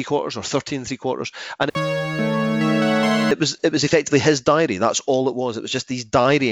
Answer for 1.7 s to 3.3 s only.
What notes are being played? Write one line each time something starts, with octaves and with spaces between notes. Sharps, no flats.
D#3 C#5
A3
D#3 E5
F#5
A3 C6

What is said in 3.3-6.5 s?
it was it was effectively his diary. That's all it was. It was just these diary